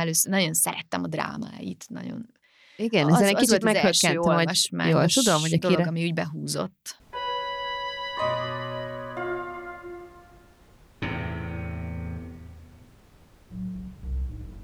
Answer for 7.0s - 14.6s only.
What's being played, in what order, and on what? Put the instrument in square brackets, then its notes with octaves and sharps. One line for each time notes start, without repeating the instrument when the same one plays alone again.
[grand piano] B4 [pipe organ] C#5 [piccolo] B5
[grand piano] B2 D#5 C6 [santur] D5 D6
[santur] F4 F5
[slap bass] E2 A2 C3
[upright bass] A2 F#3
C#3
C2 G#2
G#2 D4
F#1